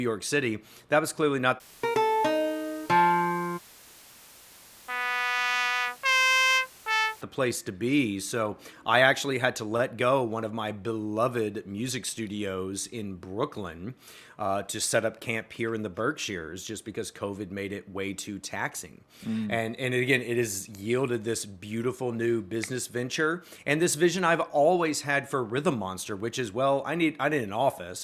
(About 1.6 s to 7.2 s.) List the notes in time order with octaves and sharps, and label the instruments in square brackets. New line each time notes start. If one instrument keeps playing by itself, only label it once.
[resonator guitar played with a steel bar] A#4
A4
D#4
F3
[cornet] B3
C5
A4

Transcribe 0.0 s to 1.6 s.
York City, that was clearly not